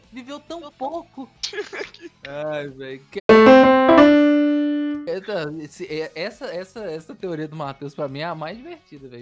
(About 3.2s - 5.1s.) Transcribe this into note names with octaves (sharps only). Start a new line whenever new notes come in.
A3
C4
C4
E4
D4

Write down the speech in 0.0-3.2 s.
Viveu tão pouco. Ai, velho.